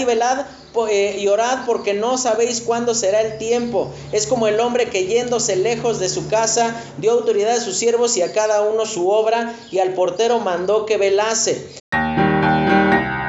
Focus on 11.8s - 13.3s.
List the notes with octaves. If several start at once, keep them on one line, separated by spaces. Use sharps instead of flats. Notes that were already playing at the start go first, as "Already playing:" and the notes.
D#2 A#6
D#3 G3
D#2
D#3 G3
C2 A#6